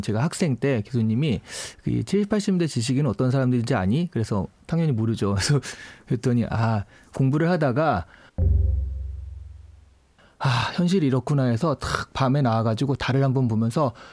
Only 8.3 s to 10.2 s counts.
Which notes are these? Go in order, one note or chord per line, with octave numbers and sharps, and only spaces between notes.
C2 F2